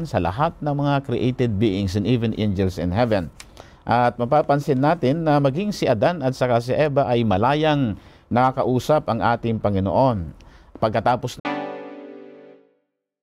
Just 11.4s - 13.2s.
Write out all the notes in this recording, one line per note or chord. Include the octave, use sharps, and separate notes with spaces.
D3 G3 B3 C#4 D4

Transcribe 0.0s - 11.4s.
sa lahat ng mga created beings and even angels in heaven. At mapapansin natin na maging si Adan at saka si Eva ay malayang nakakausap ang ating Panginoon. Pagkatapos